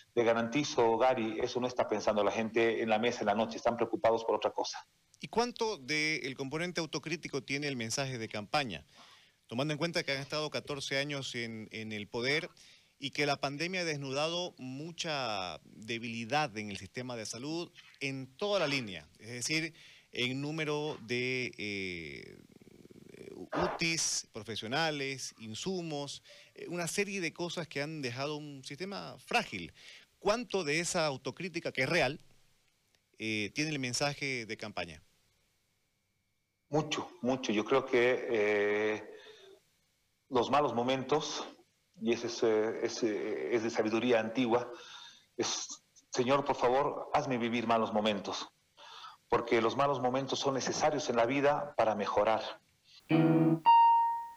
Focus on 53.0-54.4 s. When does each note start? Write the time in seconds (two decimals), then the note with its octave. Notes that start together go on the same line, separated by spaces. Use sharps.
53.11 D#3 E3 B3
53.66 A#5